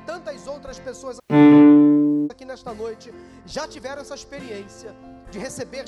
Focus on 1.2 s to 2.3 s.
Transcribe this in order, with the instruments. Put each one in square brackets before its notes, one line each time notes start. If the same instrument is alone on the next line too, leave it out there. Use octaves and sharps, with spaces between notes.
[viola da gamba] D3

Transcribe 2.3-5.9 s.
aqui nesta noite já tiveram essa experiência de receber